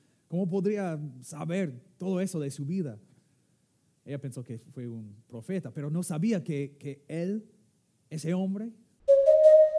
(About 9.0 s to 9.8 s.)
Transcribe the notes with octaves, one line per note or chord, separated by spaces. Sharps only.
C#5
D#5
D#5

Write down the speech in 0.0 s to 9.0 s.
¿Cómo podría saber todo eso de su vida? Ella pensó que fue un profeta, pero no sabía que, que él, ese hombre,